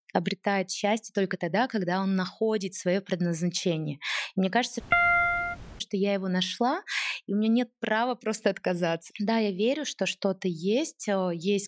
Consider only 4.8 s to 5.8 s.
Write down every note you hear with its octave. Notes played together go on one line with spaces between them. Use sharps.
F5